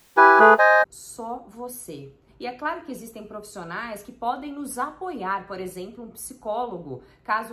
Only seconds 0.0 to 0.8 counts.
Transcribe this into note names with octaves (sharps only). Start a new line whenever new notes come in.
E4 G4 B4 G#5
A3 G#4 B4
C5 D#5 G#5